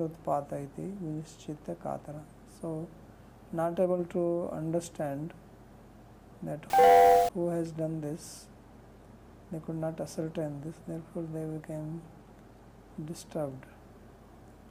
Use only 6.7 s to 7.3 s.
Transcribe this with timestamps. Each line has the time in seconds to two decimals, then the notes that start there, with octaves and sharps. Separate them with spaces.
6.73 G5
6.78 B4
6.84 F5